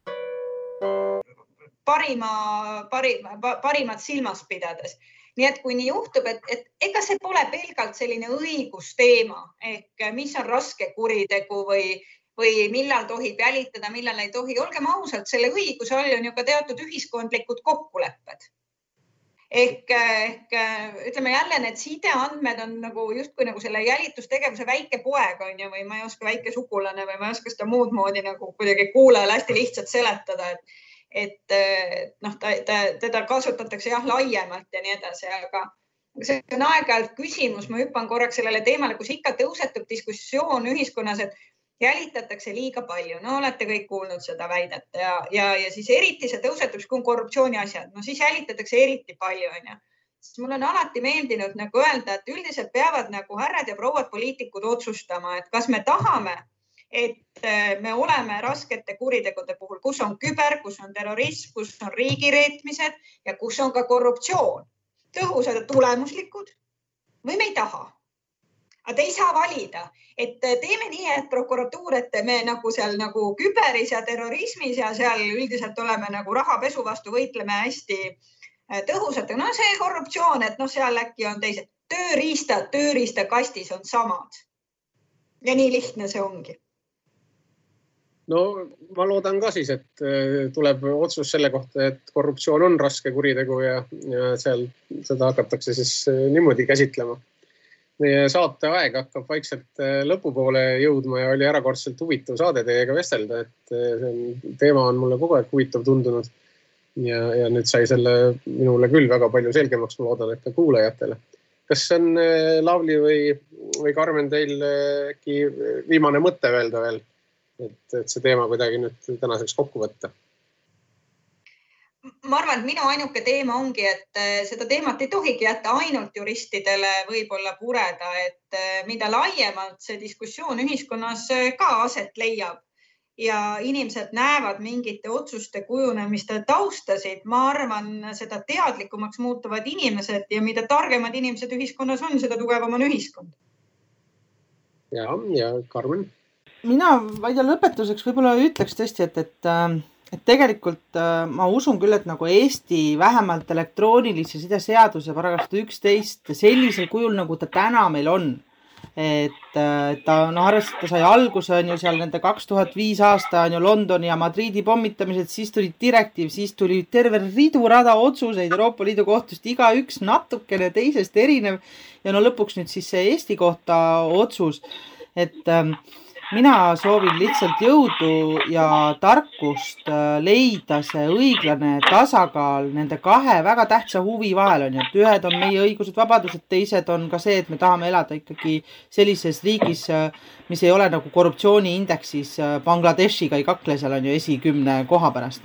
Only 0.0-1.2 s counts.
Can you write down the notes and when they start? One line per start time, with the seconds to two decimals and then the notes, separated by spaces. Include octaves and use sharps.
0.07 B4 C#5 D5
0.82 G3 B4 E5 C6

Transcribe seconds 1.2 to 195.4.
parima, parima, parimat silmas pidades nii et kui nii juhtub, et, et ega see pole pelgalt selline õigusteema ehk mis on raske kuritegu või, või millal tohib jälitada, millal ei tohi. olgem ausad, selle õiguse all on ju ka teatud ühiskondlikud kokkulepped. ehk, ehk ütleme jälle need sideandmed on nagu justkui nagu selle jälitustegevuse väike poeg on ju, või ma ei oska, väike sugulane või ma ei oska seda muud moodi nagu kuidagi kuulajale hästi lihtsalt seletada, et et noh, ta, ta, teda kasutatakse jah, laiemalt ja nii edasi, aga see on aeg-ajalt küsimus, ma hüppan korraks sellele teemale, kus ikka tõusetub diskussioon ühiskonnas, et jälitatakse liiga palju. no olete kõik kuulnud seda väidet ja, ja, ja siis eriti see tõusetub, kui on korruptsiooni asjad, no siis jälitatakse eriti palju, onju. sest mulle on alati meeldinud nagu öelda, et üldiselt peavad nagu härrad ja prouad poliitikud otsustama, et kas me tahame et äh, me oleme raskete kuritegude puhul, kus on küber, kus on terrorism, kus on riigireetmised ja kus on ka korruptsioon, tõhusad ja tulemuslikud või me ei taha. aga te ei saa valida, et äh, teeme nii, et prokuratuur, et me nagu seal nagu küberis ja terrorismis ja seal üldiselt oleme nagu rahapesu vastu võitleme hästi äh, tõhusalt. no see korruptsioon, et noh, seal äkki on teised tööriistad tööriistakastis on samad. ja nii lihtne see ongi no ma loodan ka siis, et äh, tuleb otsus selle kohta, et korruptsioon on raske kuritegu ja, ja seal seda hakatakse siis äh, niimoodi käsitlema. meie saate aeg hakkab vaikselt äh, lõpupoole jõudma ja oli erakordselt huvitav saade teiega vestelda, et see on, teema on mulle kogu aeg huvitav tundunud. ja, ja nüüd sai selle minule küll väga palju selgemaks, ma loodan, et ka kuulajatele. kas on Lavly või, või Karmen teil äkki viimane mõte öelda veel, et, et see teema kuidagi nüüd tänaseks kokku võtta? ma arvan, et minu ainuke teema ongi, et äh, seda teemat ei tohigi jätta ainult juristidele võib-olla pureda, et äh, mida laiemalt see diskussioon ühiskonnas äh, ka aset leiab ja inimesed näevad mingite otsuste kujunemiste taustasid, ma arvan, seda teadlikumaks muutuvad inimesed ja mida targemad inimesed ühiskonnas on, seda tugevam on ühiskond. ja, ja Karmen? Mina, ma ei tea, lõpetuseks võib-olla ütleks tõesti, et, et äh, et tegelikult äh, ma usun küll, et nagu Eesti vähemalt elektroonilise side seaduse paragrahv sada üksteist sellisel kujul, nagu ta täna meil on, et äh, ta noh, arvestades, ta sai alguse on ju seal nende kaks tuhat viis aasta on ju Londoni ja Madridi pommitamised, siis tuli direktiiv, siis tuli terve ridu-rada otsuseid Euroopa Liidu kohtust, igaüks natukene teisest erinev. Ja no lõpuks nüüd siis see Eesti kohta otsus, et äh, mina soovin lihtsalt jõudu ja tarkust äh, leida see õiglane tasakaal nende kahe väga tähtsa huvi vahel on ju, et ühed on meie õigused, vabadused, teised on ka see, et me tahame elada ikkagi sellises riigis, äh, mis ei ole nagu korruptsiooniindeksis äh, Bangladeshiga ei kakle seal on ju esikümne koha pärast